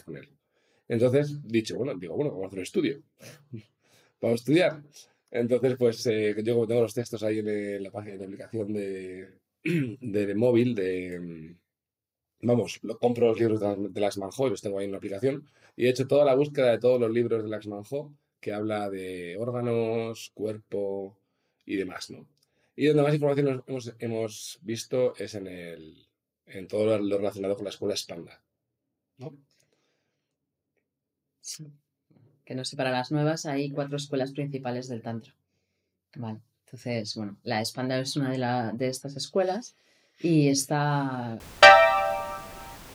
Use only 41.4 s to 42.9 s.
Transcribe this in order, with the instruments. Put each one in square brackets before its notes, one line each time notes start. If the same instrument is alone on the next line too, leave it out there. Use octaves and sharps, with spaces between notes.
[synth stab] D5 E5 G5 A#5 D6 E6